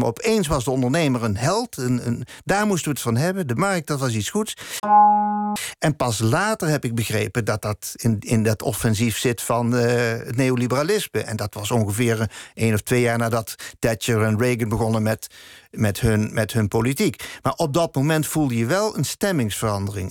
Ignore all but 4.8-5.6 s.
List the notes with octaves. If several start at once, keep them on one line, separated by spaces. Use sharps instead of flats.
G#3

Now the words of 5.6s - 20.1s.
En pas later heb ik begrepen dat dat in, in dat offensief zit van uh, het neoliberalisme. En dat was ongeveer één of twee jaar nadat Thatcher en Reagan begonnen met, met, hun, met hun politiek. Maar op dat moment voelde je wel een stemmingsverandering.